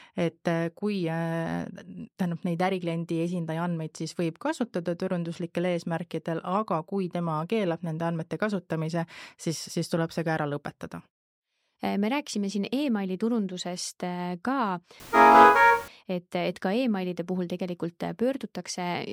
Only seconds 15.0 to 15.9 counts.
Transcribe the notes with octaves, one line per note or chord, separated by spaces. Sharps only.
A#3 C#4 E4 G#4 A#4
G#4 B4
A#4 C#5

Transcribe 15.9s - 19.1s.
et, et ka emailide puhul tegelikult äh, pöördutakse